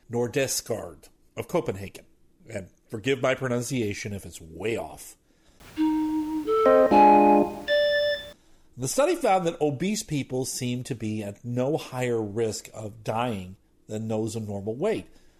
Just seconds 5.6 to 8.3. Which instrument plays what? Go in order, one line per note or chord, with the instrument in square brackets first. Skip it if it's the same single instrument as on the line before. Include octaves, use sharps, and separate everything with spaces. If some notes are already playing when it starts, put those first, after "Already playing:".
[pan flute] D#4
A4
[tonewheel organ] C4 C5 D#5
[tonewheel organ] G#3 D4 F4 [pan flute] G#5
[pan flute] D5 [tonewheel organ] A6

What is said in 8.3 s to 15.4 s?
The study found that obese people seem to be at no higher risk of dying than those of normal weight.